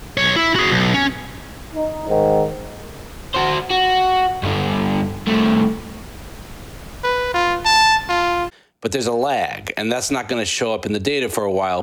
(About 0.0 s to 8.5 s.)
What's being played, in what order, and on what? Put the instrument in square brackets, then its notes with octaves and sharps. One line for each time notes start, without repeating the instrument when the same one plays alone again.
[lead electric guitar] B1 C#5
E4
F#4 G#4
B1
C#4
[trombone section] D#4
G#2 D#3
[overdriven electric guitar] F#4 C5
F#4
G2 D3
C2 A3
[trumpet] B4
F4
A5
F4